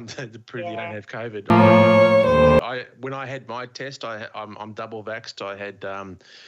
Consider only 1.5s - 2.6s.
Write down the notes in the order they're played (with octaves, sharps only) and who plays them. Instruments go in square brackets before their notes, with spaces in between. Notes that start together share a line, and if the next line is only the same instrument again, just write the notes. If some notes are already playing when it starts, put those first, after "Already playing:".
Already playing: [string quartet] A2 F3 A#3
C#5
D#2 D3 G3 C5